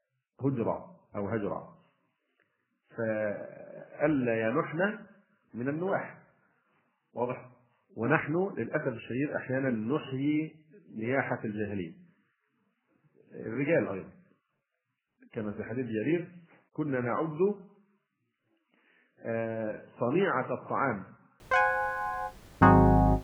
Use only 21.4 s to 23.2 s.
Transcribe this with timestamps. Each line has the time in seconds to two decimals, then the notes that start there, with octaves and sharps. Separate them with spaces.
21.51 C5 F#5 G#5
22.61 G#1 F#3 C4 D#4 F#4 G#4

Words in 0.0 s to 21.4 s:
هجرا أو هجرا. فألا ينحن من النواح واضح؟ ونحن للأسف الشديد أحيانا نحيي نياحة الجاهلية الرجال أيضا. كما في حديث جرير كنا نعد آه، صنيعة الطعام